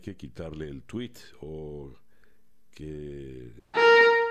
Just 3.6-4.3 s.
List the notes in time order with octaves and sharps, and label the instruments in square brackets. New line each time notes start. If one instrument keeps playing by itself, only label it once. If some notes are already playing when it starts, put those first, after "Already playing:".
[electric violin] A#4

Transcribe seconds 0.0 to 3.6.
que quitarle el tweet o que